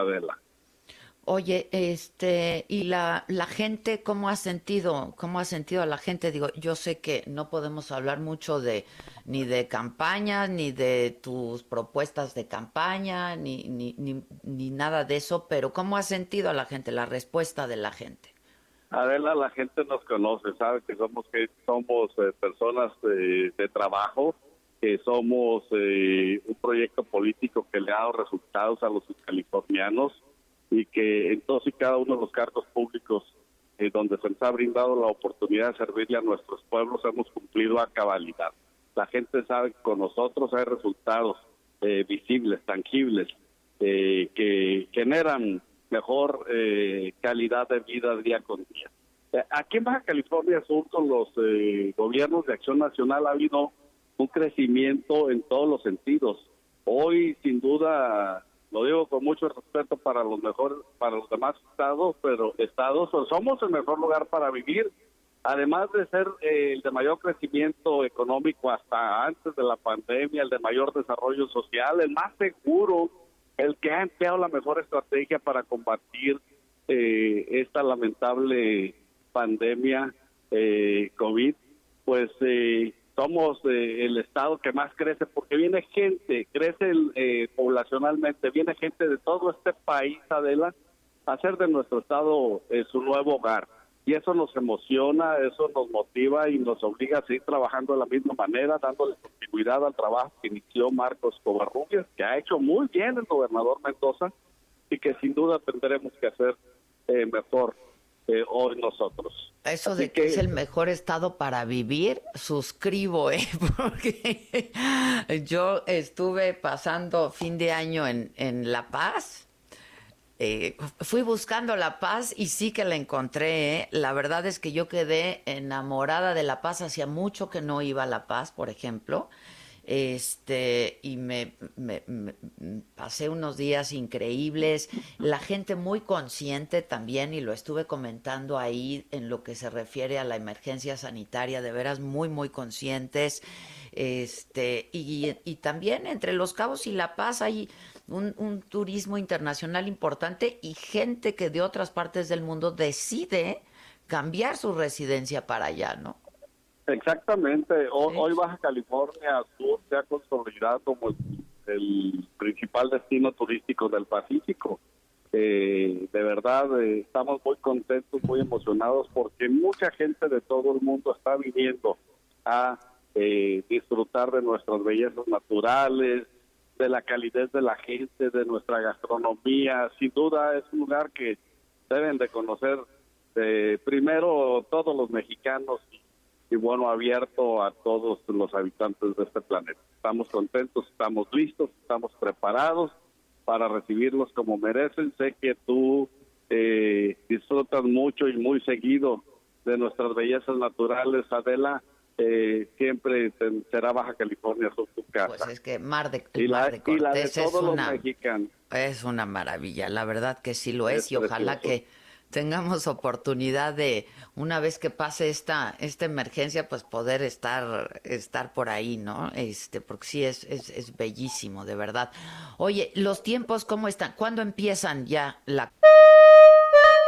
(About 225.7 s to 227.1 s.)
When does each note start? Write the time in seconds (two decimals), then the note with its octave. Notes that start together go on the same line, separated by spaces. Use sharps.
225.83 D#5
226.73 D5
226.84 D#5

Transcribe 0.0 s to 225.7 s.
vela. Oye, este, y la, la gente, ¿cómo ha sentido, cómo ha sentido a la gente? Digo, yo sé que no podemos hablar mucho de, ni de campaña, ni de tus propuestas de campaña, ni, ni, ni, ni nada de eso, pero ¿cómo ha sentido a la gente, la respuesta de la gente? Adela, la gente nos conoce, sabe que somos que somos eh, personas de, de, trabajo, que somos eh, un proyecto político que le ha dado resultados a los californianos y que en todos y cada uno de los cargos públicos eh, donde se nos ha brindado la oportunidad de servirle a nuestros pueblos hemos cumplido a cabalidad. La gente sabe que con nosotros hay resultados eh, visibles, tangibles, eh, que generan mejor eh, calidad de vida día con día. Eh, aquí en Baja California Sur, con los eh, gobiernos de acción nacional, ha habido un crecimiento en todos los sentidos. Hoy, sin duda, lo digo con mucho respeto para los mejores, para los demás estados, pero estados somos el mejor lugar para vivir, además de ser eh, el de mayor crecimiento económico hasta antes de la pandemia, el de mayor desarrollo social, el más seguro, el que ha empleado la mejor estrategia para combatir eh, esta lamentable pandemia eh, COVID, pues eh, somos eh, el estado que más crece porque viene gente, crece eh, poblacionalmente, viene gente de todo este país, Adela, a hacer de nuestro estado eh, su nuevo hogar. Y eso nos emociona, eso nos motiva y nos obliga a seguir trabajando de la misma manera, dándole continuidad al trabajo que inició Marcos Covarrubias, que ha hecho muy bien el gobernador Mendoza y que sin duda tendremos que hacer eh, mejor eh, hoy nosotros. Eso de que, que, es el mejor estado para vivir, suscribo, ¿eh? porque yo estuve pasando fin de año en, en La Paz. Eh, fui buscando la paz y sí que la encontré. ¿eh? La verdad es que yo quedé enamorada de la paz. Hacía mucho que no iba a la paz, por ejemplo este y me, me, me, pasé unos días increíbles la gente muy consciente también y lo estuve comentando ahí en lo que se refiere a la emergencia sanitaria de veras muy muy conscientes este y, y también entre los cabos y la paz hay un, un turismo internacional importante y gente que de otras partes del mundo decide cambiar su residencia para allá no Exactamente. Hoy, sí. hoy, Baja California Sur se ha consolidado como el, el principal destino turístico del Pacífico. Eh, de verdad, eh, estamos muy contentos, muy emocionados porque mucha gente de todo el mundo está viniendo a eh, disfrutar de nuestras bellezas naturales, de la calidez de la gente, de nuestra gastronomía. Sin duda es un lugar que deben de conocer eh, primero todos los mexicanos y bueno, abierto a todos los habitantes de este planeta. Estamos contentos, estamos listos, estamos preparados para recibirlos como merecen. Sé que tú eh, disfrutas mucho y muy seguido de nuestras bellezas naturales, Adela. Eh, siempre será Baja California su, casa. Pues es que Mar de, y la, de Cortés y la de todos es una, los mexicanos. Es una maravilla, la verdad que sí lo es, es y ojalá precioso. que tengamos oportunidad de una vez que pase esta esta emergencia pues poder estar estar por ahí no este porque sí es, es, es bellísimo de verdad oye los tiempos cómo están cuándo empiezan ya la